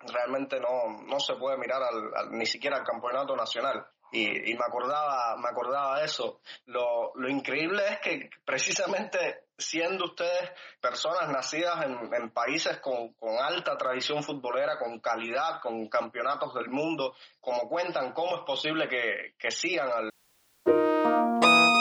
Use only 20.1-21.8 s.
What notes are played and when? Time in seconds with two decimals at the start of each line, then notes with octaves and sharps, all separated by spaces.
20.66 D#4 F4 A#4
21.04 A#3
21.42 E3 D#6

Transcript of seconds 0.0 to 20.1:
realmente no, no se puede mirar al, ni siquiera al campeonato nacional. Y, y, me acordaba, me acordaba de eso. Lo, lo increíble es que precisamente siendo ustedes personas nacidas en, países con, alta tradición futbolera, con calidad, con campeonatos del mundo, como cuentan, ¿cómo es posible que, sigan